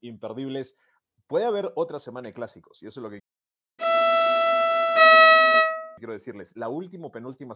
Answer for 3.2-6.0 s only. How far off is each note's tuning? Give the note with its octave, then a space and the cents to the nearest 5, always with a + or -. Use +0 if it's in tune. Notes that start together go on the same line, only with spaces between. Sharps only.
E5 +10
E5 -40